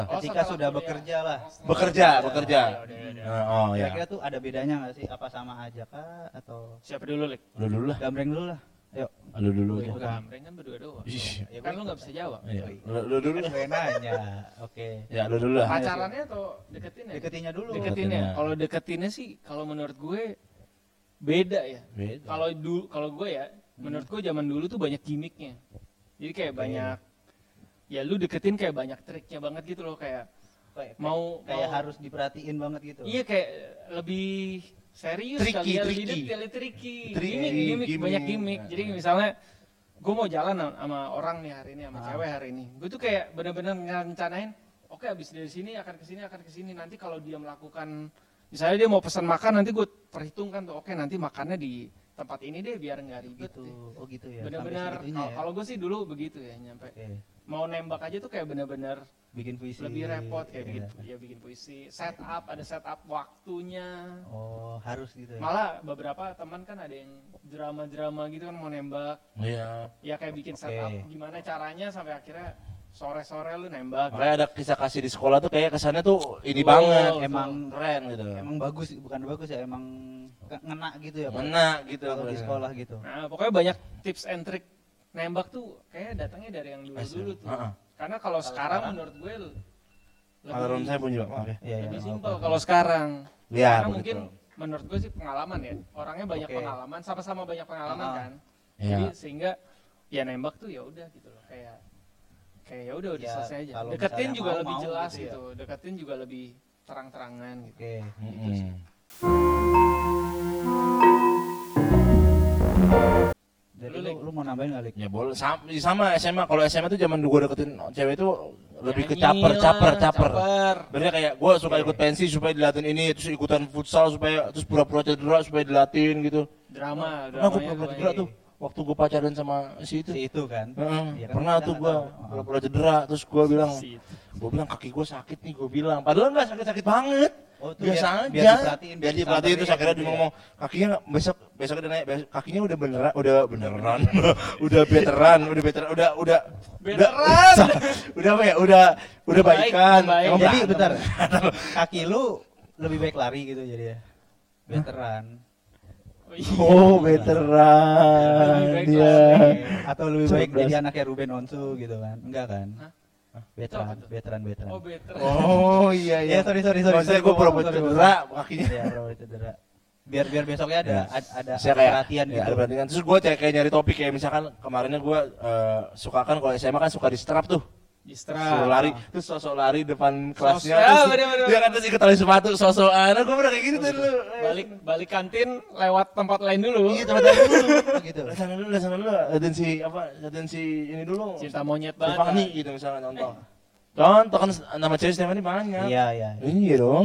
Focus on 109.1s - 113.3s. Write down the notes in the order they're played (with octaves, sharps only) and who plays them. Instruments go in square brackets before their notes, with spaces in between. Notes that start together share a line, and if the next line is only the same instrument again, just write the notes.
[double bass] D2 F3 [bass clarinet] F4
[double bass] F3 [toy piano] A#5
[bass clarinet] B3
[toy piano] F4 A#5
[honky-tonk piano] A2 D3
[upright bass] B1 [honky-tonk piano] F#3 D#4
[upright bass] D#2
[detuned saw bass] G#1
[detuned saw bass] F2 [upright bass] F#3
[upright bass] F4 [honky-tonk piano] A#4 D5 F5